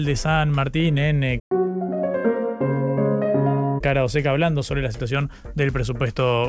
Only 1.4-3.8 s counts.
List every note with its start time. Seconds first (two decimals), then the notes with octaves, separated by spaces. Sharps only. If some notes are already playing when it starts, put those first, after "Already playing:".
1.51 F#3 F#4
1.81 F5
1.88 C#4 D#5
2.03 C#5
2.14 C5
2.24 A#3 A#4
2.60 C#3 C5
2.87 C5
2.97 G#3 C#5
3.22 D#5
3.34 C#3
3.46 F5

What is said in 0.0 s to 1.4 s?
de San Martín, en eh,